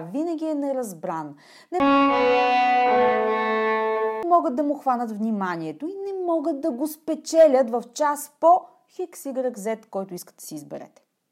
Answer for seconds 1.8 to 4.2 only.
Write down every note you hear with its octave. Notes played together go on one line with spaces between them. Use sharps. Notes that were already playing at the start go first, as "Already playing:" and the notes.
Already playing: C#4
B3
A3
A3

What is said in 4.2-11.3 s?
могат да му хванат вниманието и не могат да го спечелят в час по хикс Y, който искат да си изберете.